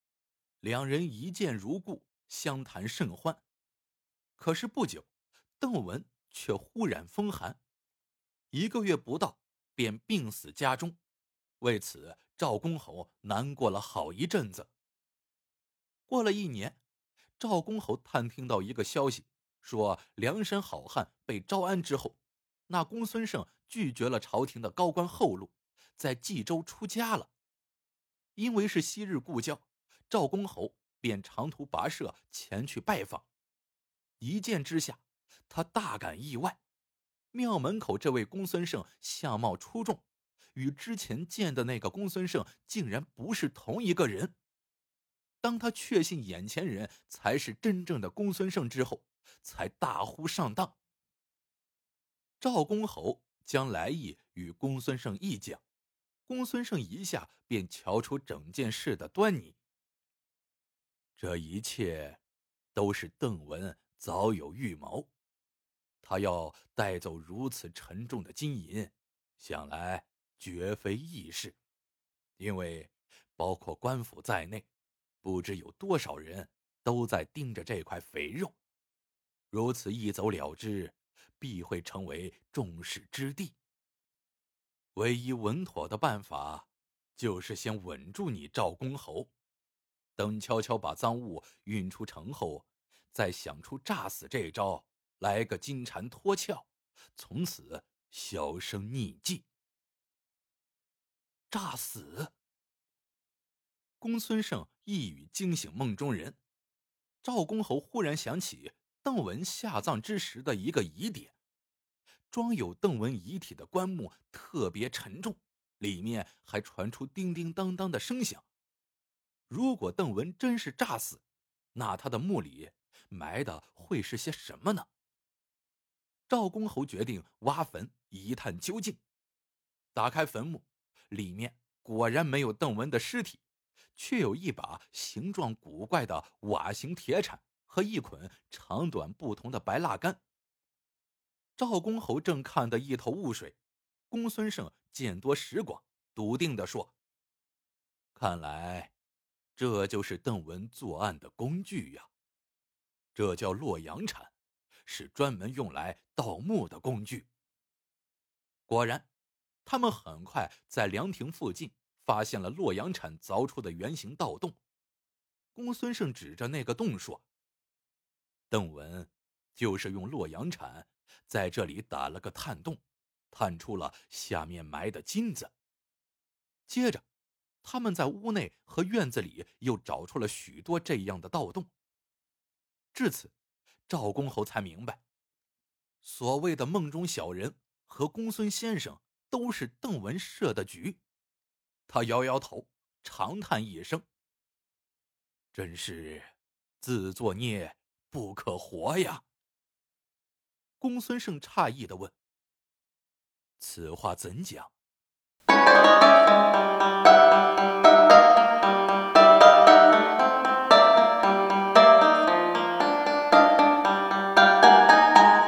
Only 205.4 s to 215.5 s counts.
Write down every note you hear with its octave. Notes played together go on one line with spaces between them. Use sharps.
C#4 B4 C#5
C5 D5
G#3
C#5 D#5
C#4 D5 E5
G#3
G3
G3
G3 E5 F#5
G3
G3
D#4 E5 F#5
A#3 D#5 F5
A#3
G3
G3
G3 D5 E5
G3 D#5 F5
D#4 E5 F#5
A3
C4
C4
A#3 D5 E5
A#3
G3
G3
A#3 D5 E5
D#4
F3
A#3
D4
D4
D4 D#5 F5
D4
G3
G3
G3 F5 G5
A#3 F#5 G#5
D#4 G#5 A#5
G#3 G#5 A#5